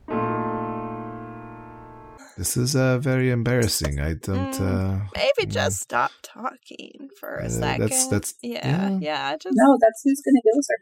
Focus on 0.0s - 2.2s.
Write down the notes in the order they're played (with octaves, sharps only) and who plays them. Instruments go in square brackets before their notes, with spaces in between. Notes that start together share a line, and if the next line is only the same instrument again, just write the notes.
[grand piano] A#2 A3 D#4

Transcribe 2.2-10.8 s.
This is uh, very embarrassing. I don't. Mm, Uh, Maybe just stop talking for a Uh, second. that's- that's- yeah, yeah. yeah. Just No, that's who's going to go, sir.